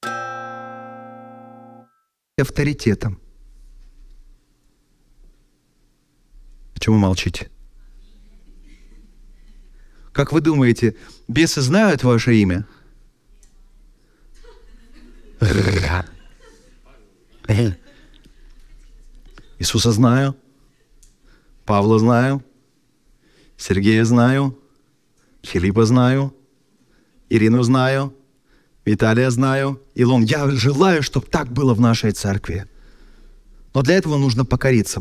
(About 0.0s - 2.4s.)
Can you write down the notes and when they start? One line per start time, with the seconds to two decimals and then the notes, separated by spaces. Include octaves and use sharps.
0.03 A#2 C4 E6 G6